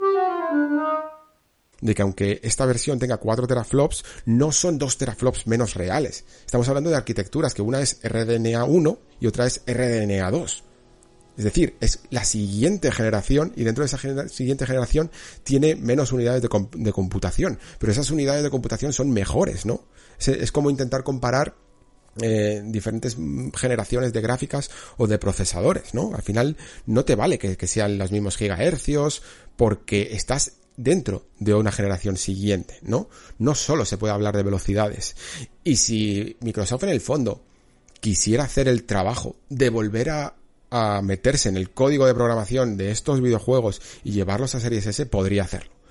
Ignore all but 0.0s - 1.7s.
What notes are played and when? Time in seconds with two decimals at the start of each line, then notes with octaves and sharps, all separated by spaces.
0.02 G4
0.14 F#4
0.26 F4
0.38 E4
0.50 D4
0.66 D4
0.75 D#4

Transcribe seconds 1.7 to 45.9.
que aunque esta versión tenga 4 teraflops, no son 2 teraflops menos reales. Estamos hablando de arquitecturas que una es RDNA 1 y otra es RDNA 2. Es decir, es la siguiente generación y dentro de esa siguiente generación tiene menos unidades de, de, computación. Pero esas unidades de computación son mejores, ¿no? es como intentar comparar eh, diferentes generaciones de gráficas o de procesadores, ¿no? Al final no te vale que, sean los mismos gigahercios porque estás dentro de una generación siguiente, ¿no? No solo se puede hablar de velocidades. Y si Microsoft en el fondo quisiera hacer el trabajo de volver a meterse en el código de programación de estos videojuegos y llevarlos a Series S, podría hacerlo.